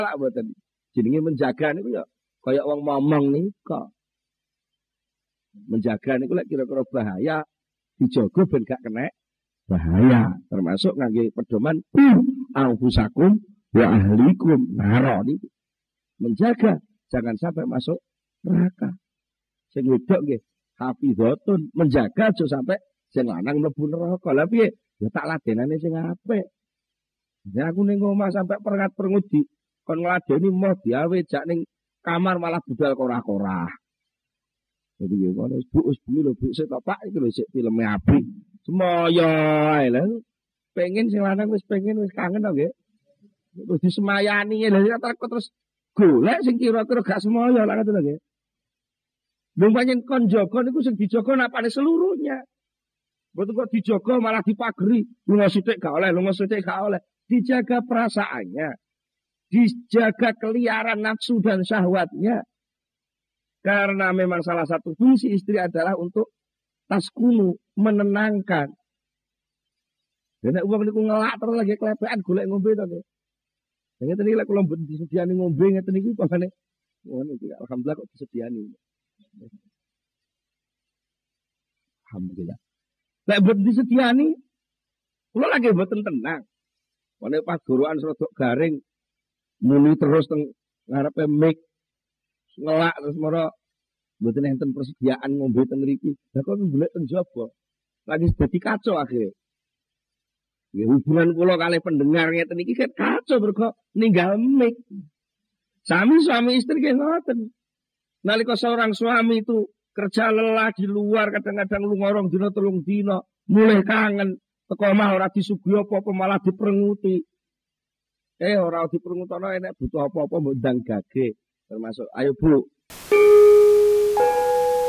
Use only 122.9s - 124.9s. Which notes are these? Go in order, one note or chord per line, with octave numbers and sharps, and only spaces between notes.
G#4 D7
B4 G#5